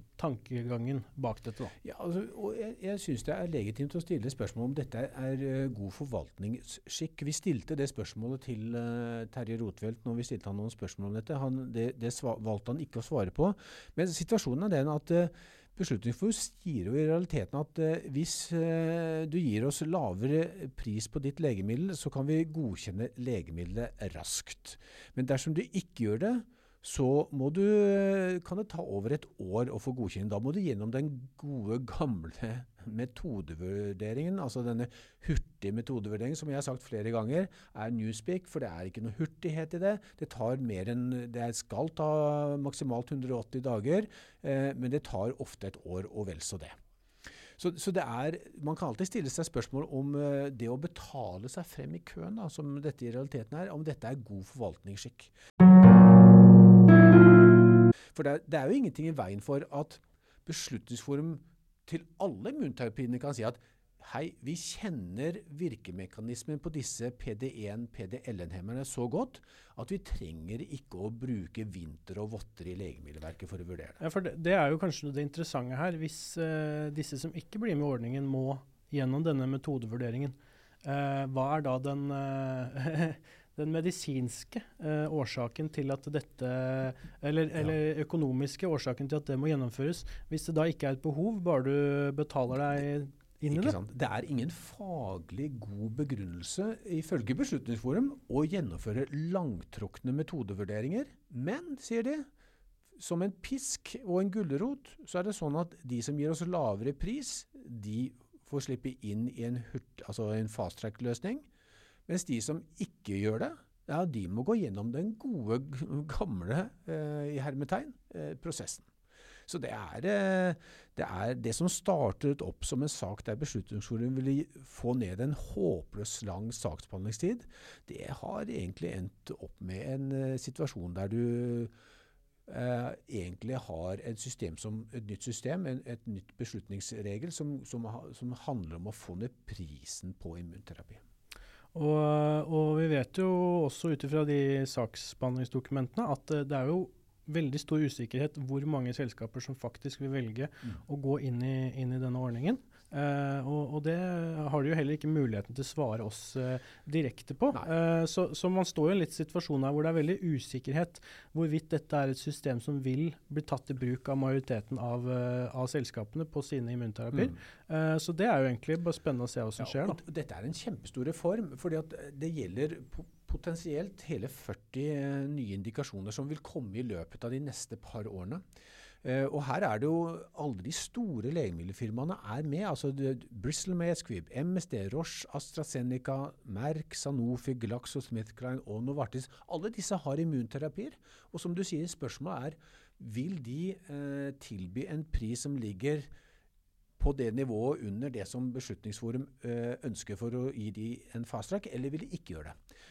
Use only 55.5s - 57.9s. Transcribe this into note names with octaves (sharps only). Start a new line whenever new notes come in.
F#3
A#2
E4
F4